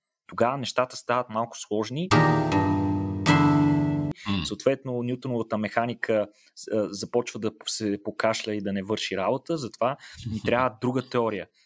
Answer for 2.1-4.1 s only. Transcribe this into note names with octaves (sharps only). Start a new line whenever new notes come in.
E2 A#2 D#3 G4 G#4 A#4
G2
E2 D3 E5 B5 C6